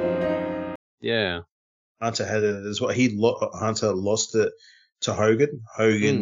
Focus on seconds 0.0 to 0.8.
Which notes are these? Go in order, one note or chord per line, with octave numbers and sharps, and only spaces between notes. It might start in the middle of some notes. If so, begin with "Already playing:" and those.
Already playing: F#2 F3 C4 D#4
D#4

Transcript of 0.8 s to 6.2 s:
Yeah. Hunter had it as well. He lo- Hunter lost it to Hogan. Hogan Hmm.